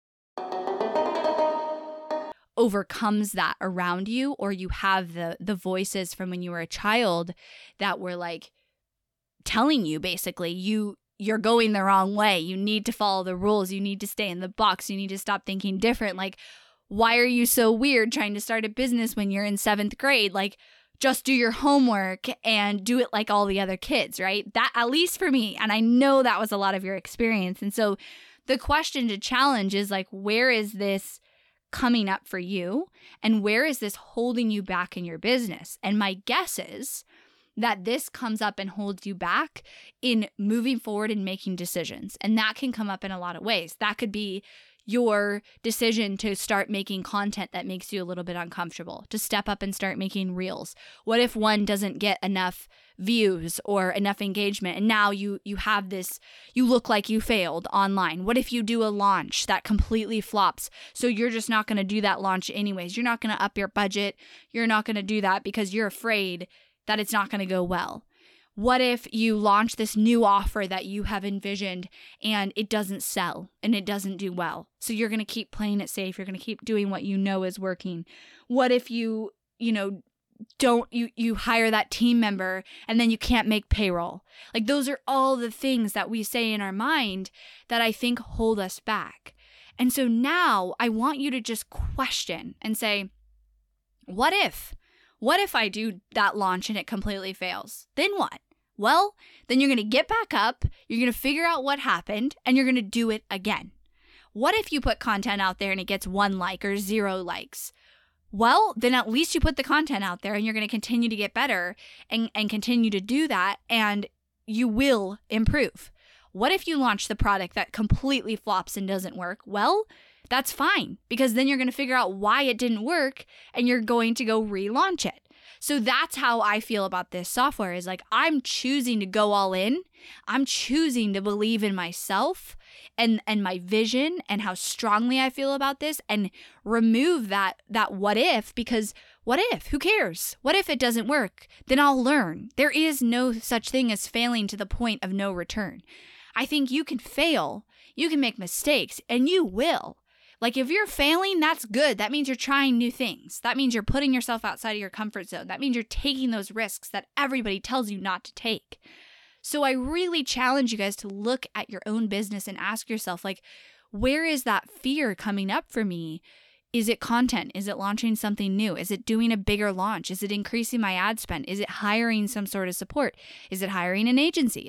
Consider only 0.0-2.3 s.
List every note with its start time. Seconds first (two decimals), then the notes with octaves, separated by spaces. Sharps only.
0.38 F#3
0.52 F#3
0.67 G3
0.81 A3
0.95 D#4
1.06 F4
1.15 E4
1.24 D#4
1.38 D#4
2.11 D#4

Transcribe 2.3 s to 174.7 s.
overcomes that around you or you have the the voices from when you were a child that were like telling you basically you you're going the wrong way you need to follow the rules you need to stay in the box you need to stop thinking different like why are you so weird trying to start a business when you're in seventh grade? Like, just do your homework and do it like all the other kids, right? That, at least for me, and I know that was a lot of your experience. And so the question to challenge is like, where is this coming up for you? And where is this holding you back in your business? And my guess is, that this comes up and holds you back in moving forward and making decisions. And that can come up in a lot of ways. That could be your decision to start making content that makes you a little bit uncomfortable, to step up and start making reels? What if one doesn't get enough views or enough engagement and now you you have this you look like you failed online? What if you do a launch that completely flops? So you're just not going to do that launch anyways. You're not going to up your budget. You're not going to do that because you're afraid that it's not going to go well. What if you launch this new offer that you have envisioned and it doesn't sell and it doesn't do well? So you're going to keep playing it safe. You're going to keep doing what you know is working. What if you, you know, don't you you hire that team member and then you can't make payroll. Like those are all the things that we say in our mind that I think hold us back. And so now I want you to just question and say, what if? What if I do that launch and it completely fails? Then what? Well, then you're going to get back up, you're going to figure out what happened, and you're going to do it again. What if you put content out there and it gets one like or zero likes? Well, then at least you put the content out there and you're going to continue to get better and, and continue to do that, and you will improve. What if you launch the product that completely flops and doesn't work? Well, that's fine because then you're going to figure out why it didn't work and you're going to go relaunch it. So that's how I feel about this software is like I'm choosing to go all in. I'm choosing to believe in myself and and my vision and how strongly I feel about this and remove that that what if because what if? Who cares? What if it doesn't work? Then I'll learn. There is no such thing as failing to the point of no return. I think you can fail, you can make mistakes, and you will. Like if you're failing, that's good. That means you're trying new things. That means you're putting yourself outside of your comfort zone. That means you're taking those risks that everybody tells you not to take. So I really challenge you guys to look at your own business and ask yourself like where is that fear coming up for me? Is it content? Is it launching something new? Is it doing a bigger launch? Is it increasing my ad spend? Is it hiring some sort of support? Is it hiring an agency?